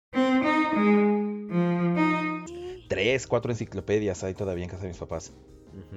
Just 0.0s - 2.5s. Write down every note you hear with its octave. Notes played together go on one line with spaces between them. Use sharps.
C4
D#4
G#3
F3
D#4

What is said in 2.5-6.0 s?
¿Qué? Tres, cuatro enciclopedias ahí todavía en casa de mis papás.